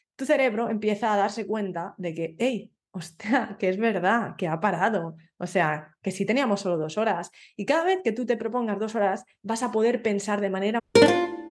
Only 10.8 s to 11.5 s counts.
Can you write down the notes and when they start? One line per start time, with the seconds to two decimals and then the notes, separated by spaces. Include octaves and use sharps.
10.95 A#4
11.02 D4
11.08 F4